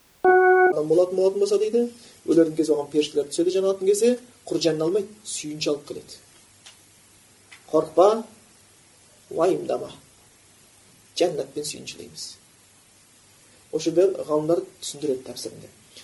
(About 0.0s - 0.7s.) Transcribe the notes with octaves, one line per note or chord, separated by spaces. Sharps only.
F#4